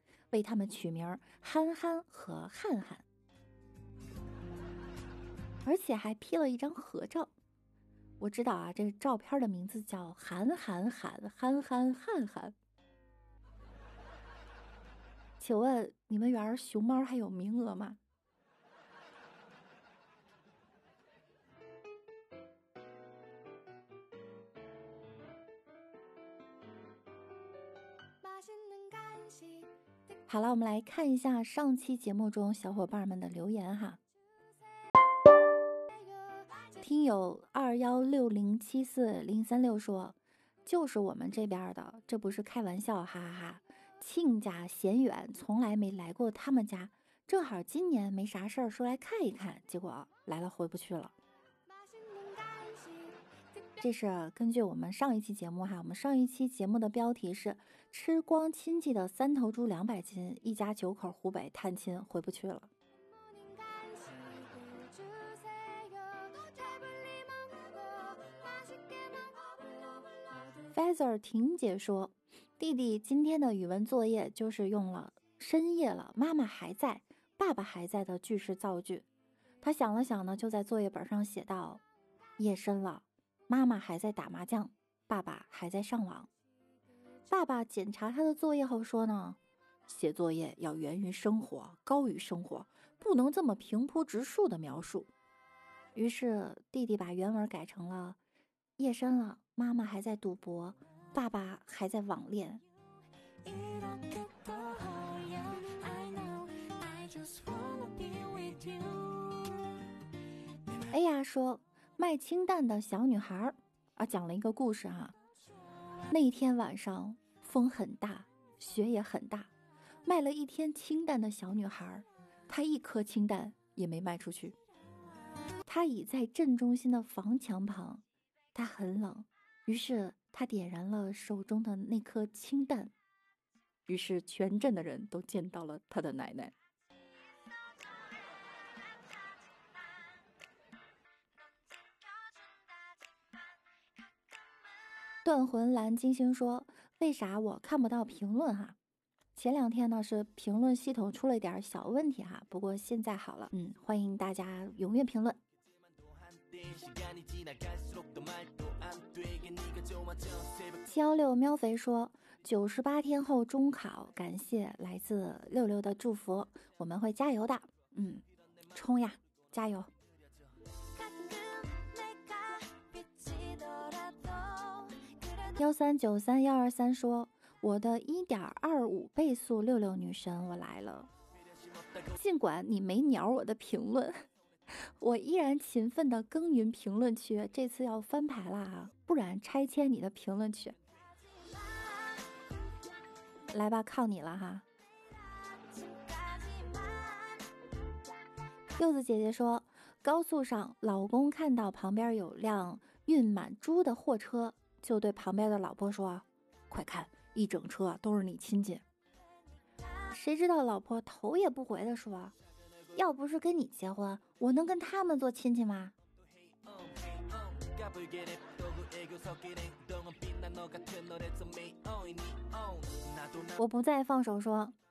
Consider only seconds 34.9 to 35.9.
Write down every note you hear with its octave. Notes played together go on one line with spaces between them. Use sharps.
C6
D5